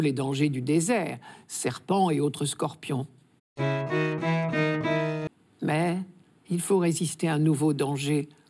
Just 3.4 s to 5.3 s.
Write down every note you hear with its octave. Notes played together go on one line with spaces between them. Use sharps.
C#3 E4
D#3 F#4
E3 E4
D#3 D#4
D#3 E4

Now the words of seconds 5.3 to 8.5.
Mais il faut résister à un nouveau danger